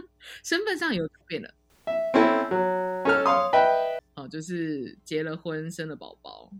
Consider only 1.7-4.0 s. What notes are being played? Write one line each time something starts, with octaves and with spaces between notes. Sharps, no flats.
E5
C4 C#4 E4 A4
F#3
C#4 A4 F6
C#5 F5 C6 D#6
B4 D#5 E5 G5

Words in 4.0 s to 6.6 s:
哦，就是结了婚，生了宝宝。